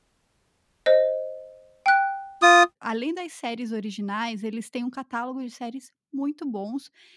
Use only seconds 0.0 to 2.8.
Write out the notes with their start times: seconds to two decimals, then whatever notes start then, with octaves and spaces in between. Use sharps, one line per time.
0.86 C5 D#5
1.86 G5 F#6
2.42 F4 D#6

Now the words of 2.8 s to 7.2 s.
Além das séries originais, eles têm um catálogo de séries muito bons.